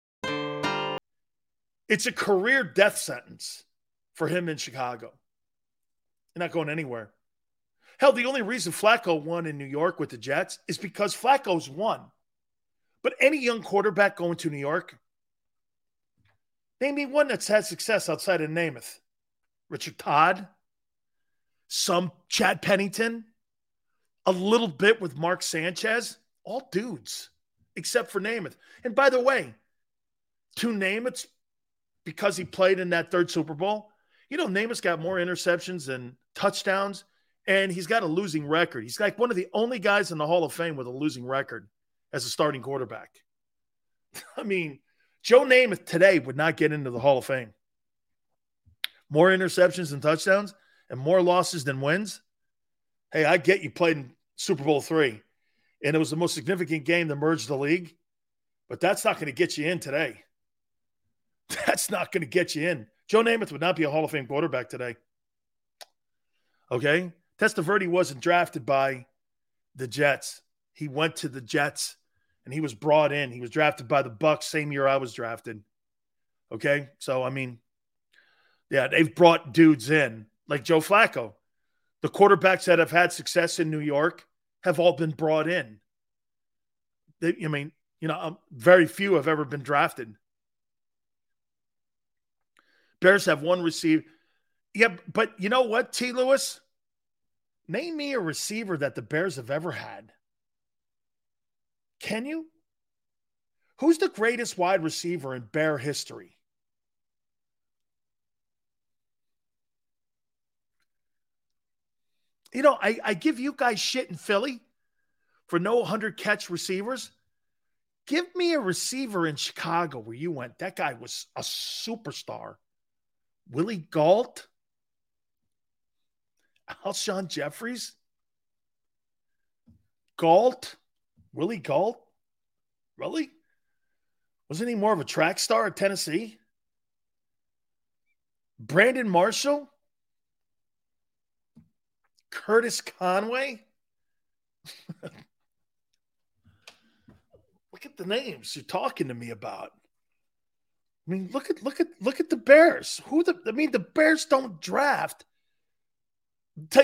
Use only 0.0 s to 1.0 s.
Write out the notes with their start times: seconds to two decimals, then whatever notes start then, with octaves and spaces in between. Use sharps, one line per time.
0.24 D3 C5
0.63 G3 F4 C5 A#5